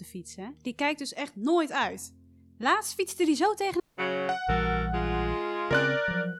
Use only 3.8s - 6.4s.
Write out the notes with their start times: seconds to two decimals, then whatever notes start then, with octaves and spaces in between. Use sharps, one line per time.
3.98 C#3 F#3
4.29 F#5
4.48 A#1 E3 G3 F#4 A4 A#4
4.93 G#3 F4
5.71 C#3 C4 C#4 A#4 D5 F#6
6.08 F3 F#3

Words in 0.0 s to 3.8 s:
fiets, hè? Die kijkt dus echt nooit uit. Laatst fietste hij zo tegen